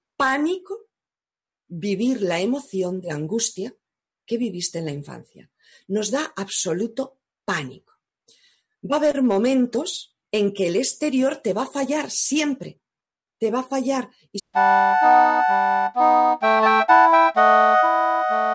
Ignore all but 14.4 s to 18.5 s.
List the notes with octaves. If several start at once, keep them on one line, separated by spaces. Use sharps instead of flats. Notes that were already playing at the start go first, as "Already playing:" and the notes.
G3 F#5 A5
B3 D#4
G3
B3 D#4
A3 E5 G5
A5
E5 G5
E4 F#5 A5
E5 G5
A3 D#5 F#5
E4
A3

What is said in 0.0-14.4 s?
pánico vivir la emoción de angustia que viviste en la infancia. Nos da absoluto pánico. Va a haber momentos en que el exterior te va a fallar siempre, te va a fallar y